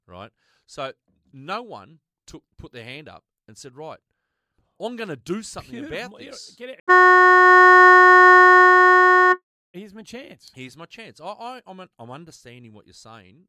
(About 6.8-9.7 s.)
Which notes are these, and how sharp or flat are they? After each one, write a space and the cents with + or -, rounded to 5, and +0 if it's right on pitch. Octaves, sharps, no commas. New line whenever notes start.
F#4 -25